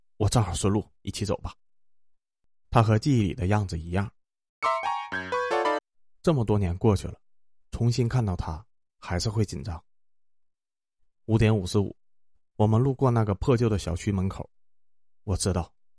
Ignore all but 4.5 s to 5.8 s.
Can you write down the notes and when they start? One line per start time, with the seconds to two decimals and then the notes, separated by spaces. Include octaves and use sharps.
4.63 E5 A#5 C6 D6 E6 C#7
4.83 G5 G#5 A#5 C#6
5.12 F#2 G6 G#6
5.32 B4 C#6
5.51 F4 A4 C#5 D5 F#5
5.65 D#4 A4 D5 F5 B5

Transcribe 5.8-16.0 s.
这么多年过去了，重新看到他还是会紧张。五点五十五，我们路过那个破旧的小区门口，我知道，